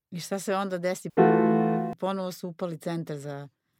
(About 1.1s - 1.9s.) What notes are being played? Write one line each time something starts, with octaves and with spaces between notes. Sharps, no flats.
E3 A3 F4 F#4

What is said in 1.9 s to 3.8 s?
Ponovo su upali centar za